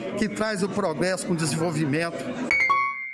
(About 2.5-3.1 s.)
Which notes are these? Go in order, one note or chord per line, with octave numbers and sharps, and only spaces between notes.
C#7
C7
C#6